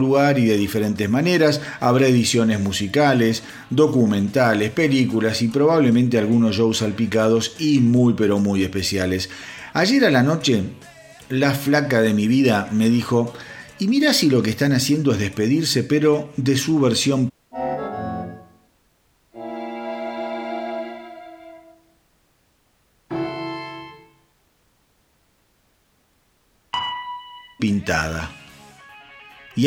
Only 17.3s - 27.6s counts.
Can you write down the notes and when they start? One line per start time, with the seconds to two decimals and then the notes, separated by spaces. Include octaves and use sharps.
17.54 D2 B3 C4 E5 F#5 A#5
17.77 G3 G#3 C#4 A4 C#5 F5
17.91 F2 A2 C#5 F#5
19.37 A#2 E4 F5
23.11 C#3 E3 E4 F#4 A4 C6
26.74 B5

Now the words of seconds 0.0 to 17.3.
lugar y de diferentes maneras. Habrá ediciones musicales, documentales, películas y probablemente algunos shows salpicados y muy pero muy especiales. Ayer a la noche, la flaca de mi vida me dijo, y mira si lo que están haciendo es despedirse pero de su versión